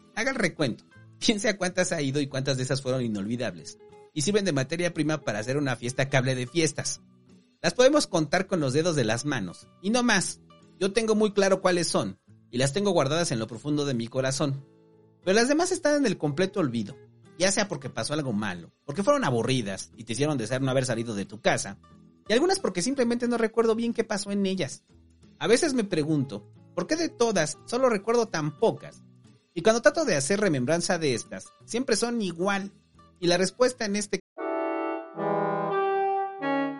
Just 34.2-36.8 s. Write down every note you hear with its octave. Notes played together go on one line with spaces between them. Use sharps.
D4 E4 F#4 G4 A4 E5
E3 G3 G#3
G4
D#3 C#4